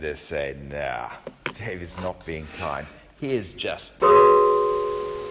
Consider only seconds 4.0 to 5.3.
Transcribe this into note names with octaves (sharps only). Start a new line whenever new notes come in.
F#4 G#4 B4 C#5 C6 D#6